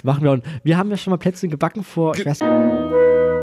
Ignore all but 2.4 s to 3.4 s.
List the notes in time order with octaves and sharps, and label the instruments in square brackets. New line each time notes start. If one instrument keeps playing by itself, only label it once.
[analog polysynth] A#2 A#3 B3 [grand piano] D#4
[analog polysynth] E2
[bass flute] B4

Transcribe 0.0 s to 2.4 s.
machen wir. Und wir haben ja schon mal Plätzchen gebacken vor, ich weiß